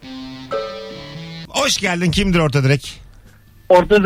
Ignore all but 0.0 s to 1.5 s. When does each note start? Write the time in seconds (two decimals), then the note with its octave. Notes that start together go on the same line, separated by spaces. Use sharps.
0.04 C3
0.51 G3 A4 C#5 E6
0.92 D3 E4
1.15 E3